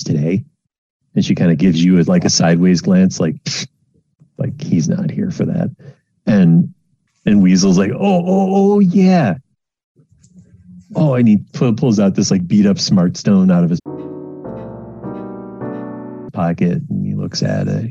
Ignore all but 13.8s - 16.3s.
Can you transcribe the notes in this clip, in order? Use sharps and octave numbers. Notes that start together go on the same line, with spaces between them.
F#2 D3 F#3 B3 D#4
C2 A#2 F3 A3 C4
B2 G3 A#3 D#4
B2 F#3 A3 D4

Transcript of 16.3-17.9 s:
pocket, and he looks at it.